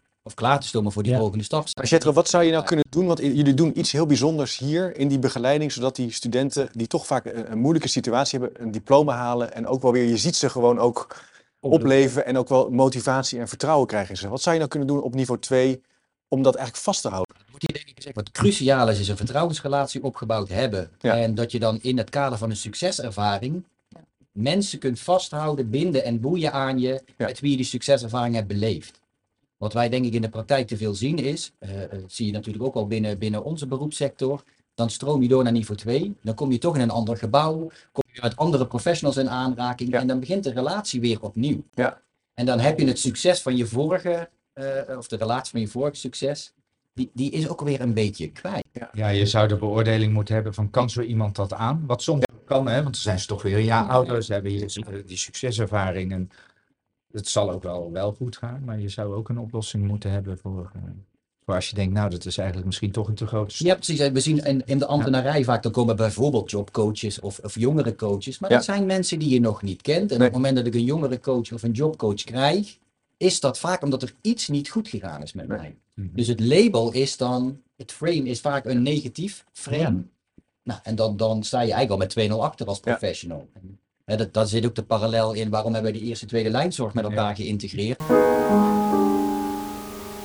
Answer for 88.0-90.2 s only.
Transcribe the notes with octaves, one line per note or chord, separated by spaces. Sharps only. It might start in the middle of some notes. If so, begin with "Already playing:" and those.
Already playing: D#3
B3 D#4 G#4
G#3
D4 G4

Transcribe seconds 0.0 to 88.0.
of klaar te stomen voor die Ja. volgende stap. Maar Jetro, wat zou je nou kunnen doen? Want jullie doen iets heel bijzonders hier in die begeleiding, zodat die studenten die toch vaak een, een moeilijke situatie hebben, een diploma halen en ook wel weer, je ziet ze gewoon ook opleven en ook wel motivatie en vertrouwen krijgen. in ze. Wat zou je nou kunnen doen op niveau 2 om dat eigenlijk vast te houden? wordt hier denk ik gezegd, wat cruciaal is, is een vertrouwensrelatie opgebouwd hebben. Ja. En dat je dan in het kader van een succeservaring mensen kunt vasthouden, binden en boeien aan je, Ja. met wie je die succeservaring hebt beleefd. Wat wij denk ik in de praktijk te veel zien is, eh, eh, zie je natuurlijk ook al binnen, binnen onze beroepssector, dan stroom je door naar niveau 2, dan kom je toch in een ander gebouw, kom je met andere professionals in aanraking Ja. en dan begint de relatie weer opnieuw. Ja. En dan heb je het succes van je vorige, eh, of de relatie van je vorige succes, die, die is ook weer een beetje kwijt. Ja, je zou de beoordeling moeten hebben van kan zo iemand dat aan? Wat soms kan, hè? want dan zijn ze toch weer een jaar ouder. Ze hebben hier die succeservaring. En het zal ook wel, wel goed gaan, maar je zou ook een oplossing moeten hebben voor, eh, voor als je denkt, nou dat is eigenlijk misschien toch een te grote stap. Ja, precies. We zien in, in de ambtenarij vaak, dan komen bijvoorbeeld jobcoaches of, of jongere coaches. Maar Ja. dat zijn mensen die je nog niet kent. En Nee. op het moment dat ik een jongere coach of een jobcoach krijg, is dat vaak omdat er iets niet goed gegaan is met Nee. mij. Mhm. Dus het label is dan, het frame is vaak een negatief frame. Ja. Nou, en dan, dan sta je eigenlijk al met 2-0 achter als Ja. professional. Hè, dat, dat zit ook de parallel in waarom hebben we die eerste tweede lijnzorg met elkaar geïntegreerd.